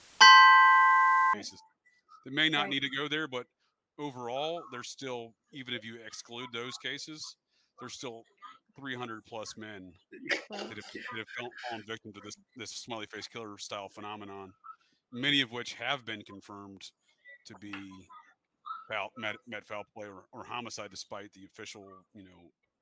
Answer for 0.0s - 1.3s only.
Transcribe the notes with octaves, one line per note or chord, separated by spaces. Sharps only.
A5 C6 G6 B6